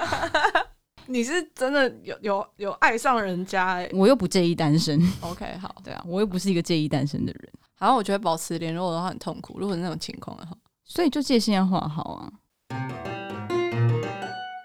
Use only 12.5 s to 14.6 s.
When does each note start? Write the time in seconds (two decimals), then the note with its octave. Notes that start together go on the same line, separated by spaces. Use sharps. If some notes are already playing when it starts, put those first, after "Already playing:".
12.70 C3
12.89 E2
13.05 G3
13.30 G#2
13.50 F4
13.72 A#2
13.89 D#3
14.03 G3
14.22 F#5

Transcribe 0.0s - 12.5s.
你是真的有有有爱上人家哎、欸，我又不介意单身。OK，好，对啊，我又不是一个介意单身的人。好像我觉得保持联络的话很痛苦，如果是那种情况的话，所以就界限要画好啊。